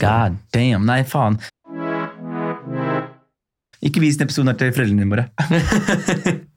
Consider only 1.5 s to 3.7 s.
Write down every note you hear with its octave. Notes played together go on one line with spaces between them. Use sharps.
E3 G#3 C#4 E4
E3 G#3 B3
C3 D#3 G#3 C4 E4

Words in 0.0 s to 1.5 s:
God damn, Nei, faen.